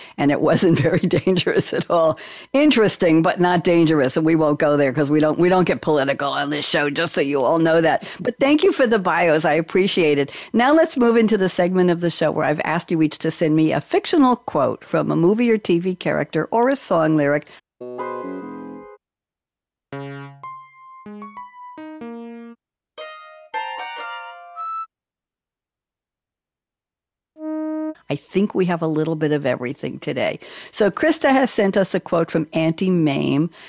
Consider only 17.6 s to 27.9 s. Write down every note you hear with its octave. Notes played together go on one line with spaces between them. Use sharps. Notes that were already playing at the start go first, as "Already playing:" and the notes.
B2
G#4 B4 C5
F#2
F1
C#3
C6
G#3
C#6
B5
D#4
A#3
D#5 F5
C5 G5 A5 A#5
D5 F#5 G5
C5 D5 F5
E6
D#4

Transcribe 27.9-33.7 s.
I think we have a little bit of everything today. So Christa has sent us a quote from Auntie Mame,